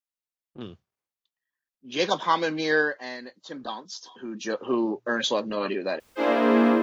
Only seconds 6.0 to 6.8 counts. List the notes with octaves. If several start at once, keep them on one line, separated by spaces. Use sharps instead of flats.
A#3 D4 E4 G#4 C5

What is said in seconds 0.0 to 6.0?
Hmm. Jakob Hammermeier and Tim Donst, who jo- who Ernest will have no idea who that